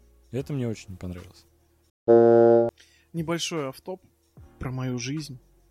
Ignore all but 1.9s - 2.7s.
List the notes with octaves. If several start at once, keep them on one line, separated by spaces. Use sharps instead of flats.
A#2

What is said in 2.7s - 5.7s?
Небольшой автоп про мою жизнь